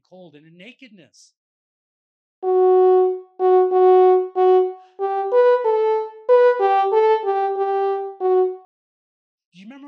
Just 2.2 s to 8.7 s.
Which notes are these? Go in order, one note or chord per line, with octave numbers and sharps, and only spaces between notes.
F#4
F#4
F#4
F#4
G4
B4
A4
B4
G4
A4
G4
G4
F#4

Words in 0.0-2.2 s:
cold and in nakedness.